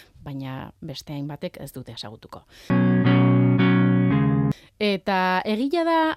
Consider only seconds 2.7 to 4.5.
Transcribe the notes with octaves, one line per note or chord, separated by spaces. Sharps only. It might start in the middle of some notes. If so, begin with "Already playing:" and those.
Already playing: B1 B2 F#3 C#4
B1 B2 F#3 C#4
B1 B2 F#3 C#4
D#2 C#3 G#3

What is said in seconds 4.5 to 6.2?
Eta egila da,